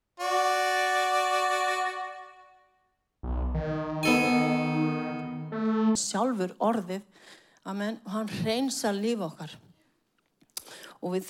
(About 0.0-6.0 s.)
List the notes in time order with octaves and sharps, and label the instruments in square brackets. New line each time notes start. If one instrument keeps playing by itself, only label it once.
[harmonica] F#4 D5
[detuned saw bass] B1
D#3
[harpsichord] B3 A4 G#5
[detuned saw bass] A3